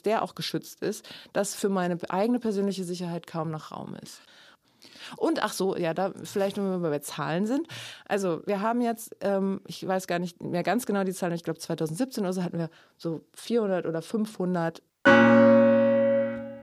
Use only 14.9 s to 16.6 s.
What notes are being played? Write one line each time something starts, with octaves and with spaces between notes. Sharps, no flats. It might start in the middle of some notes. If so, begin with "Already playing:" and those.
A#2 C#4 C#5 F#6